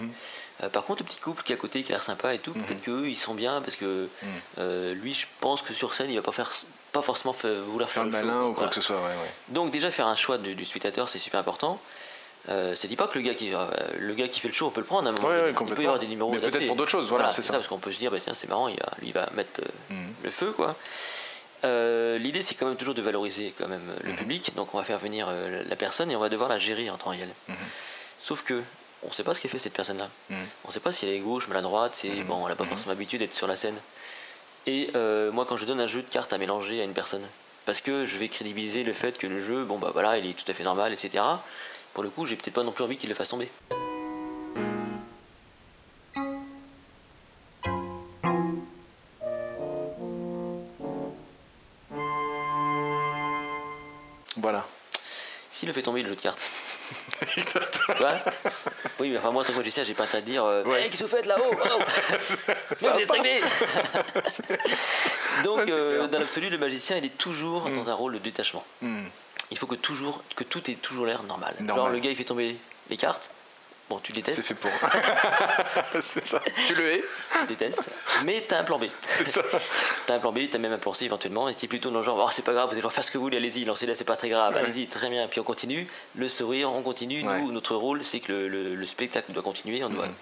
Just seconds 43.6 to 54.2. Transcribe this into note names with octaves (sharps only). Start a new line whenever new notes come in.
D#4 F#4 B4
A#2 G#3 G#4
C#4 D#6 B6
F#2 F4 C5 G#5 B5
E3 F3 C4 F4 G#5 A#6
A#2 D5 D#5
F2 D3 F4 A#4 D#5
F3 A#3
D3 D#3 F#3 A#3 C#4
D3 C6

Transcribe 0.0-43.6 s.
Mhm. Euh, par contre, le petit couple qui est à côté, qui a l'air sympa et tout, Mhm. peut-être qu'eux, ils sont bien parce que Mhm. euh, lui, je pense que sur scène, il va pas faire, pas forcément vouloir Faire faire, le show. malin ou quoi Voilà. que ce soit, ouais, ouais. Donc déjà faire un choix du, du spectateur, c'est super important. Euh, ça dit pas que le gars qui le gars qui fait le show, on peut le prendre à un moment. Ouais, il peut y avoir des numéros. Mais peut-être pour d'autres choses, voilà, c'est ça. parce qu'on peut se dire, bah, tiens, c'est marrant, il va, lui il va mettre le feu, quoi. Euh, L'idée, c'est quand même toujours de valoriser quand même le Mhm. public. Donc, on va faire venir euh, la personne et on va devoir la gérer en temps réel. Mhm. Sauf que on sait pas ce qu'elle fait cette personne-là. Mhm. On sait pas si elle est gauche, maladroite. C'est bon, elle a pas forcément l'habitude d'être sur la scène. Et euh, moi, quand je donne un jeu de cartes à mélanger à une personne, parce que je vais crédibiliser le fait que le jeu, bon bah voilà, il est tout à fait normal, etc. Pour le coup, j'ai peut-être pas non plus envie qu'il le fasse tomber.